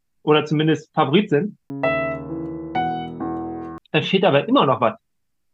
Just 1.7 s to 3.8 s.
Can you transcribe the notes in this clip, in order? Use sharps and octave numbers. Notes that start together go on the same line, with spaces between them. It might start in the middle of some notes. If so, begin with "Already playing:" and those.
Already playing: C#3
D#2 E5
E3
E1 F#5
E2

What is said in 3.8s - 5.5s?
Dann fehlt aber immer noch was.